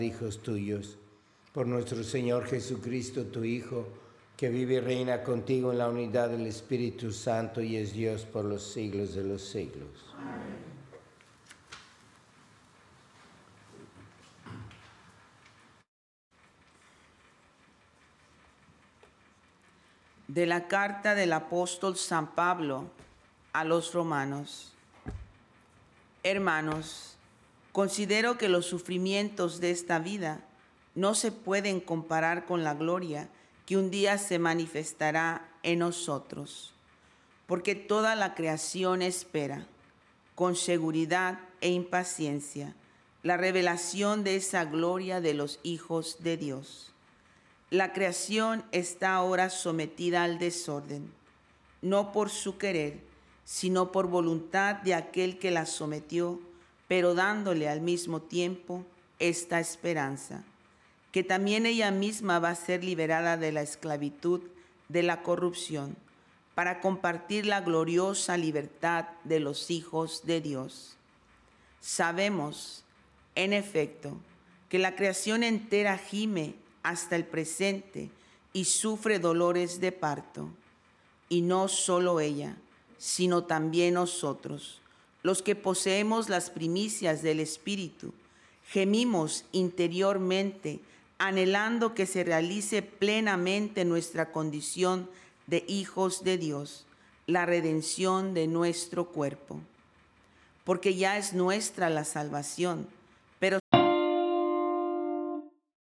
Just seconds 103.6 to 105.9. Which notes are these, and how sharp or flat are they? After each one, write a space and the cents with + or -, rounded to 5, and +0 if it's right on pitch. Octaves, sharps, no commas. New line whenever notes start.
D4 +40 F4 +0 F5 +10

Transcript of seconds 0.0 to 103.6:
hijos tuyos. Por nuestro Señor Jesucristo, tu Hijo, que vive y reina contigo en la unidad del Espíritu Santo y es Dios por los siglos de los siglos. De la carta del apóstol San Pablo a los romanos. Hermanos, considero que los sufrimientos de esta vida no se pueden comparar con la gloria que un día se manifestará en nosotros, porque toda la creación espera con seguridad e impaciencia la revelación de esa gloria de los hijos de Dios. La creación está ahora sometida al desorden, no por su querer, sino por voluntad de aquel que la sometió, pero dándole al mismo tiempo esta esperanza, que también ella misma va a ser liberada de la esclavitud de la corrupción, para compartir la gloriosa libertad de los hijos de Dios. Sabemos, en efecto, que la creación entera gime hasta el presente y sufre dolores de parto. Y no solo ella, sino también nosotros, los que poseemos las primicias del Espíritu, gemimos interiormente, anhelando que se realice plenamente nuestra condición de hijos de Dios, la redención de nuestro cuerpo. Porque ya es nuestra la salvación, pero